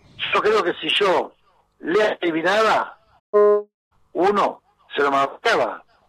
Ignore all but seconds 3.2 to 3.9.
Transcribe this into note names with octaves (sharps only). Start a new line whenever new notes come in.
G#3